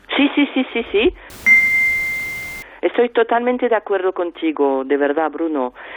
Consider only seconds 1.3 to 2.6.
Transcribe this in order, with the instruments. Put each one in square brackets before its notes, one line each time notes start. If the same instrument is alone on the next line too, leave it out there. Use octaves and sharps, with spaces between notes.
[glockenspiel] C7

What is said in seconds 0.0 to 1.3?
Sí, sí, sí, sí, sí.